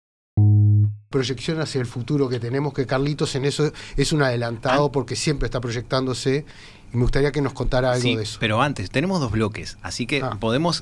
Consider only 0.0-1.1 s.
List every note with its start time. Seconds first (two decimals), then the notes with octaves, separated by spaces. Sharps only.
0.37 G#2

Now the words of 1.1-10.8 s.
proyección hacia el futuro que tenemos, que Carlitos en eso es un adelantado ah. porque siempre está proyectándose me gustaría que nos contara algo de eso. Pero antes, tenemos dos bloques, así que ah. podemos,